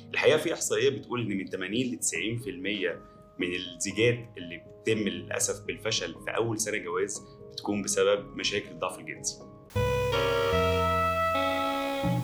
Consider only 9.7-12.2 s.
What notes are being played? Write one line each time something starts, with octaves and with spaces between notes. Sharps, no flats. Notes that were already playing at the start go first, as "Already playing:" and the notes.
C2 G#2 B4
C3 G3 C#4 A#4
F2 E5
C#4
B2 F3 D4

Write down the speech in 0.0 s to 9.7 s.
الحقيقة في إحصائية بتقول إن من 80 ل 90% من الزيجات اللي بتتم للأسف بالفشل في أول سنة جواز بتكون بسبب مشاكل الضعف الجنسي.